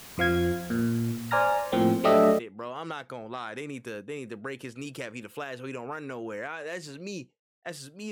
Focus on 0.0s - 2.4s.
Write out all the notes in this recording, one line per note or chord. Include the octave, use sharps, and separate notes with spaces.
F2 F3 F5 G#6
A#2
C5 D5 G#5 A#5 F6 A#6
A2 F3 A#3 C4
F#3 A3 D4 G4 D#5 E5